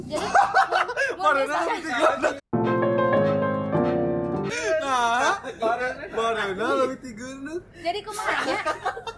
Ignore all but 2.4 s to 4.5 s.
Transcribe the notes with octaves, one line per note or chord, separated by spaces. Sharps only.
C2 A#2 F3 A3
C5
C#5
C5
G#2 D#3 G#3 C4 C#5
C5
E2 C#3 F3 A#3 D5
D3 G3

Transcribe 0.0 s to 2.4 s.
Jadi misalkan- lebih tiga